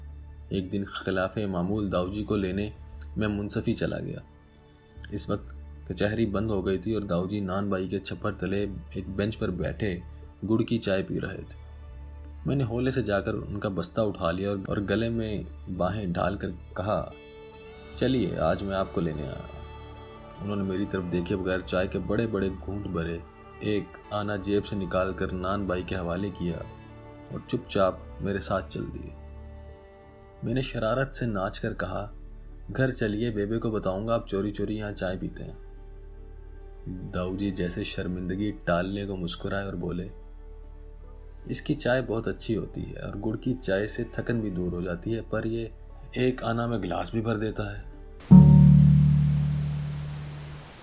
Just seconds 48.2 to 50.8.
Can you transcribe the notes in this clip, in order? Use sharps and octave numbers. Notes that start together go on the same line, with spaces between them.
D2 F#3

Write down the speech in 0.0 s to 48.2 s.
एक दिन खिलाफ मामूल दाऊजी को लेने मैं मुनसफी चला गया। इस वक्त कचहरी बंद हो गई थी और दाऊजी नान बाई के छप्पर तले एक बेंच पर बैठे गुड़ की चाय पी रहे थे। मैंने होले से जाकर उनका बस्ता उठा लिया और गले में बाहें डालकर कहा, चलिए, आज मैं आपको लेने आया उन्होंने मेरी तरफ़ देखे बगैर चाय के बड़े बड़े घूंट भरे एक आना जेब से निकाल कर नान बाई के हवाले किया और चुपचाप मेरे साथ चल दिए। मैंने शरारत से नाच कर कहा, घर चलिए, बेबे को बताऊँगा आप चोरी चोरी यहाँ चाय पीते हैं। दाऊ जी जैसे शर्मिंदगी टालने को मुस्कुराए और बोले इसकी चाय बहुत अच्छी होती है और गुड़ की चाय से थकन भी दूर हो जाती है, पर ये एक आना में गिलास भी भर देता है।